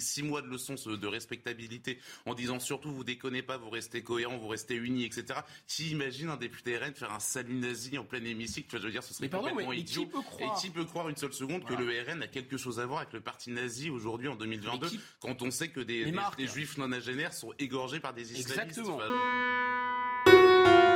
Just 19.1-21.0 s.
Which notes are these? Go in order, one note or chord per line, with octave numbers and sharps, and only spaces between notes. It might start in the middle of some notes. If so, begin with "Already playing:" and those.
Already playing: B3
F#4
F4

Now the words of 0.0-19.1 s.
six mois de leçons de respectabilité en disant surtout vous déconnez pas, vous restez cohérent, vous restez unis, etc. Qui imagine un député RN faire un salut nazi en plein hémicycle Je veux dire, ce serait complètement idiot. Et qui peut croire une seule seconde que le RN a quelque chose à voir avec le parti nazi aujourd'hui en 2022 quand on sait que des, des, juifs non agénaires sont égorgés par des islamistes Exactement.